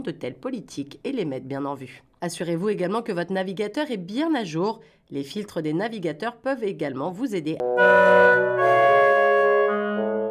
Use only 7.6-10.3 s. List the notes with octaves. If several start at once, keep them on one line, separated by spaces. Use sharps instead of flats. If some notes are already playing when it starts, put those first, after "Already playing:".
Already playing: B2
F#3 B4 D5
B2
B2
A2 C#5 F5
G#3
G#3
G#3
G#3
A2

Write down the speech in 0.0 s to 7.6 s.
de telles politiques et les mettent bien en vue. Assurez-vous également que votre navigateur est bien à jour. Les filtres des navigateurs peuvent également vous aider